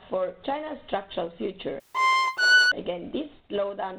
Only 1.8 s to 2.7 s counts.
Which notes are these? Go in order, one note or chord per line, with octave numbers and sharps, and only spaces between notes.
C6
F#6